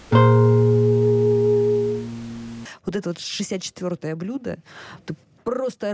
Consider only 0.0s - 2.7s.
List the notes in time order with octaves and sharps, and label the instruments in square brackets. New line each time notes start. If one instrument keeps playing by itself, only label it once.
[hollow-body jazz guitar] A#2 C5 [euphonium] G#4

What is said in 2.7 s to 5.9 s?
вот это вот 64-е блюдо, ты просто